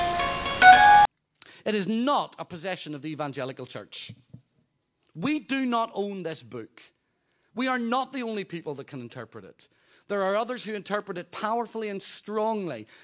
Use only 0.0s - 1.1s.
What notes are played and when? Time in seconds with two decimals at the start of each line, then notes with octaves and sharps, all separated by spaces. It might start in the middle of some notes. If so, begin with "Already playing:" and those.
Already playing: F4
0.19 C#5
0.45 C#5
0.62 F#5
0.72 D5 G#5